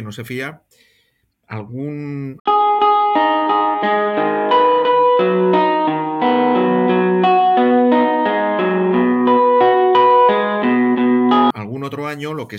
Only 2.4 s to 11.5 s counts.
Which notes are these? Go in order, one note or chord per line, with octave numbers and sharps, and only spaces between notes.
G#4
G#4
D#4
G#4
G#3
D#3
B4
B4
F#3
D#4
D#3
B3
F#3
F#3
F#4
B3
D#4
G#3
F#3
B2
B4
F#4
B4
G#3
B2
B2
G#4